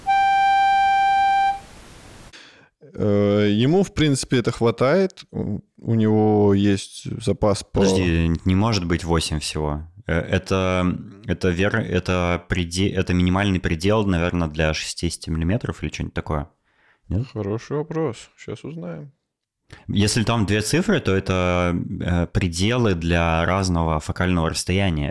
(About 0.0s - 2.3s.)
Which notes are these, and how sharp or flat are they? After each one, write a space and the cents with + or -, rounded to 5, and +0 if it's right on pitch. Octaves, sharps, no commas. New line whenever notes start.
G5 +5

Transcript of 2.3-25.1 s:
Э, Ему, в принципе, это хватает. У него есть запас по... Подожди, не может быть 8 всего. Э, Это, это, вер, это, преде, это минимальный предел, наверное, для 60 миллиметров или что-нибудь такое. Нет? Хороший вопрос. Сейчас узнаем. Если там две цифры, то это э, пределы для разного фокального расстояния.